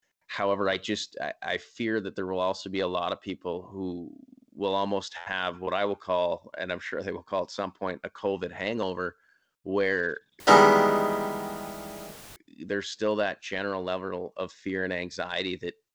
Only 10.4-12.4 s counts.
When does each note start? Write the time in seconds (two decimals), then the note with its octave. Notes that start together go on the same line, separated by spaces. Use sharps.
10.47 D#3 E3 G3 G#3 B3 D#4